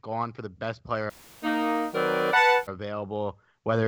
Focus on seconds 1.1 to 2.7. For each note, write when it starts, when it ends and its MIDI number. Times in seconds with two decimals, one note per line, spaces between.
1.43 1.85 58
1.43 1.85 63
1.94 2.29 51
1.94 2.29 54
1.94 2.29 60
1.94 2.29 70
1.94 2.29 71
1.94 2.29 74
2.32 2.57 71
2.32 2.57 78
2.32 2.57 81